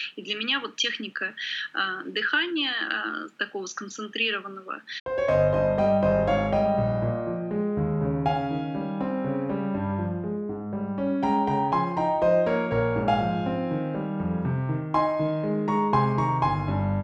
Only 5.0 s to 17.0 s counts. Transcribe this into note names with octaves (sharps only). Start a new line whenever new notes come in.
C5
C#5
G1 C5 D#5
G2 C5 D#5
G3 D#5 G5
G#1 C5 D#5
G#2 C#5 F5
G3 D#5 G5
A#1
A#2
F3
G#3
D#2
C#3
C#4 F5 G#5
D#3
G3
C4
C#3
G3
G2
F3
G#3
G#2
G3
C#4
G#3 G5 A#5
C#3 G5 A#5
F3 G#5 C6
D#4 G5 A#5
F3 C5 D#5
A#3 A#4 C#5
A#1 A#4 C#5
G#2
F5 G#5
F3
C4
D#3
G3
F2
C3
D#3
D#4 G#5 C6
D#3
G#3
G#3 A#5 C#6
C3 G#5 C6
D#3 A#5 C#6
G1 G#5 C6
G2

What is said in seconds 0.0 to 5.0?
и для меня вот техника э, дыхания э, такого сконцентрированного,